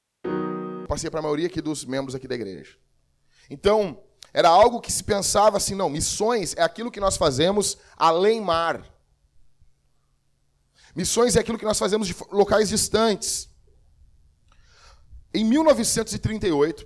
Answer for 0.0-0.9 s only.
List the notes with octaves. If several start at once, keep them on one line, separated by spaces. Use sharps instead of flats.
D#3 F#3 B3 D#4